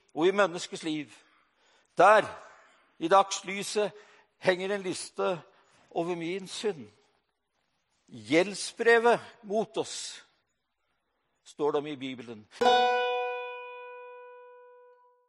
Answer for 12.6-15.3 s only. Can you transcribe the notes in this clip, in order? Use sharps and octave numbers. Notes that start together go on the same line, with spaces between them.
B4 F#5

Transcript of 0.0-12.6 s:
og i menneskets liv. Der, i dagslyset, henger en liste over min synd. Gjeldsbrevet mot oss, står det om i Bibelen.